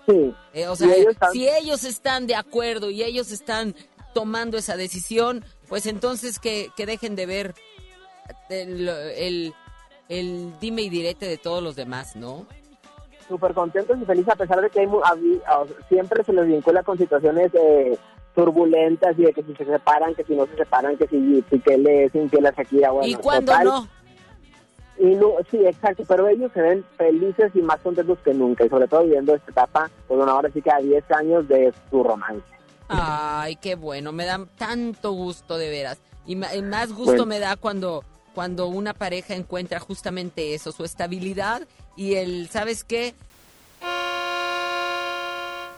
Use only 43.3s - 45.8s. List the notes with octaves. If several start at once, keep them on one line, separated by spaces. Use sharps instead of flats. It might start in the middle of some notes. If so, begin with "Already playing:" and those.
F4 C#5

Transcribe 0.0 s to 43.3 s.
Sí. Eh, o sea, Y ellos están- si ellos están de acuerdo y ellos están tomando esa decisión, pues entonces que, que dejen de ver el, el, el dime y direte de todos los demás, ¿no? Súper contentos y felices a pesar de que hay siempre se les vincula con situaciones eh, turbulentas y de que si se separan, que si no se separan, que si, le es infiel a Shakira, bueno, ¿Y cuándo total. no? Y no, sí, exacto, pero ellos se ven felices y más contentos que nunca y sobre todo viviendo esta etapa, pues bueno, ahora sí que a 10 años de su romance. Ay, qué bueno, me da tanto gusto de veras. Y, más gusto Bueno. me da cuando, cuando una pareja encuentra justamente eso, su estabilidad y el, ¿sabes qué?